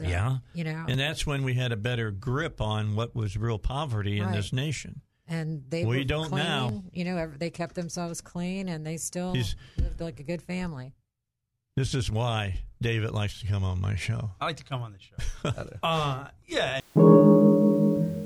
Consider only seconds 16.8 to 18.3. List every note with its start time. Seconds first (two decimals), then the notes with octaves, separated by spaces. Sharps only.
16.96 D#3 E3 G#3 D4 A#4 C#5